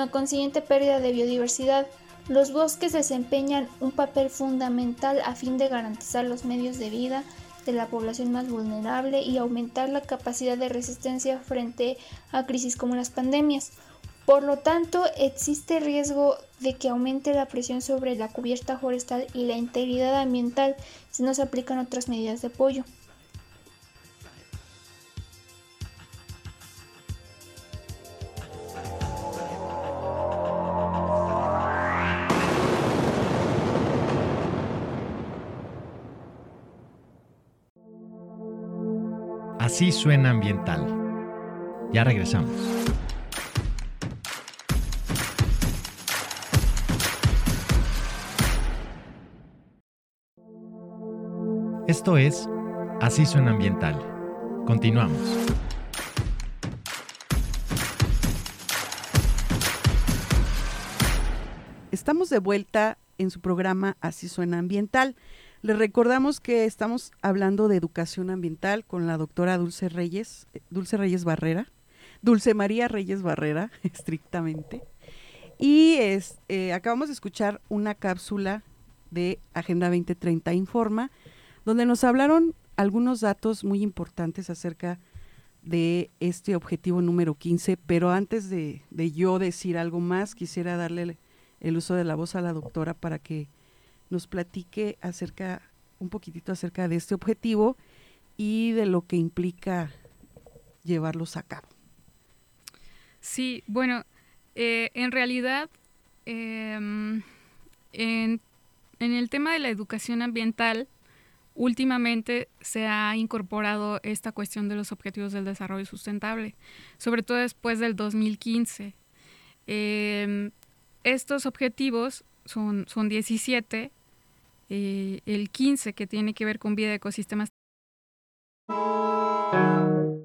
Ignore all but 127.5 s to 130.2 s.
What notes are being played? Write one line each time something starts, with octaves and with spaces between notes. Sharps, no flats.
G#3 A3 E4 E5
D#3 F#3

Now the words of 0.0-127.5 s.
la consiguiente pérdida de biodiversidad. Los bosques desempeñan un papel fundamental a fin de garantizar los medios de vida de la población más vulnerable y aumentar la capacidad de resistencia frente a crisis como las pandemias. Por lo tanto, existe riesgo de que aumente la presión sobre la cubierta forestal y la integridad ambiental si no se aplican otras medidas de apoyo. Así suena ambiental. Ya regresamos. Esto es Así suena ambiental. Continuamos. Estamos de vuelta en su programa Así suena ambiental. Les recordamos que estamos hablando de educación ambiental con la doctora Dulce Reyes, eh, Dulce Reyes Barrera, Dulce María Reyes Barrera, estrictamente. Y es, eh, acabamos de escuchar una cápsula de Agenda 2030 Informa, donde nos hablaron algunos datos muy importantes acerca de este objetivo número 15, pero antes de, de yo decir algo más, quisiera darle el uso de la voz a la doctora para que nos platique acerca, un poquitito acerca de este objetivo y de lo que implica llevarlos a cabo. Sí, bueno, eh, en realidad, em, en, el tema de la educación ambiental, últimamente se ha incorporado esta cuestión de los objetivos del desarrollo sustentable, sobre todo después del 2015. Em, estos objetivos son, son 17. Eh, el 15, que tiene que ver con vida de ecosistemas